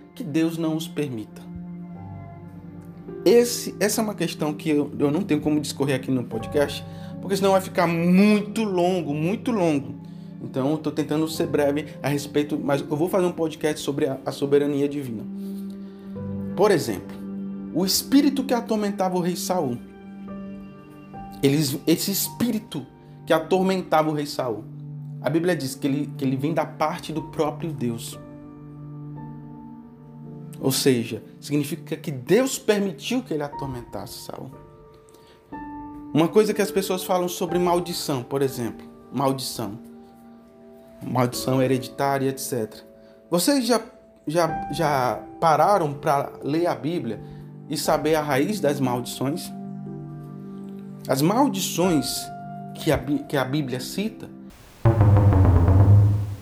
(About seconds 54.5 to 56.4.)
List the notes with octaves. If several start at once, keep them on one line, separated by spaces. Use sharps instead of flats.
A#2
G#2
G#2
G2
F2
F2
G2
G#2